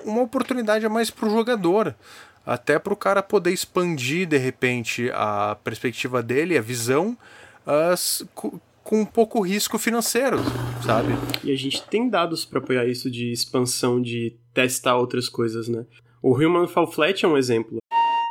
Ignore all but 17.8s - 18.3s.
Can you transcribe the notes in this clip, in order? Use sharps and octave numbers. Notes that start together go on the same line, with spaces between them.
A#5